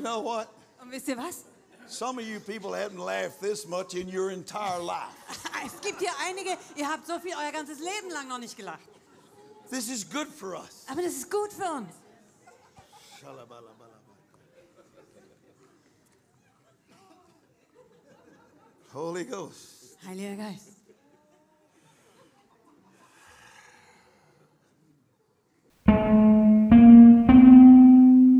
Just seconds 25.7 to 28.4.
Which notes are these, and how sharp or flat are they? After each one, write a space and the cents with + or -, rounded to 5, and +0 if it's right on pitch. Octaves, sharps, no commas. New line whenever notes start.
A3 -45
A#3 +5
C4 -40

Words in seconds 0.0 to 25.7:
know what? Und wisst ihr was? Some of you people haven't laughed this much in your entire life. Es gibt hier einige, ihr habt so viel euer ganzes Leben lang noch nicht gelacht. This is good for us. Aber das ist gut für uns. Holy Ghost. Heiliger Geist.